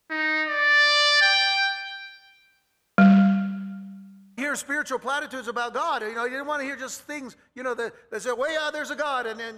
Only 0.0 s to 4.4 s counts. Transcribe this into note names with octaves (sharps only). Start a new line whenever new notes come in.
D#4
D5
G5
G3